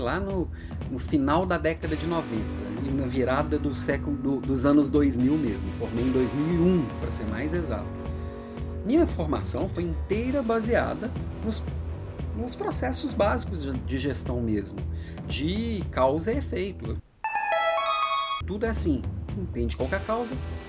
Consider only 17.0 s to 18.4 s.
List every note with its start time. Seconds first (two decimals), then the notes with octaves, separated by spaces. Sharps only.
17.24 A5
17.35 G#5
17.52 E5
17.77 C#6
17.86 D#6
18.03 C#6